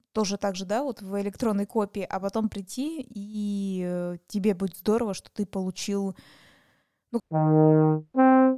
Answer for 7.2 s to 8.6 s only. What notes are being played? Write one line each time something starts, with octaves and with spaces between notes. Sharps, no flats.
D#3
C4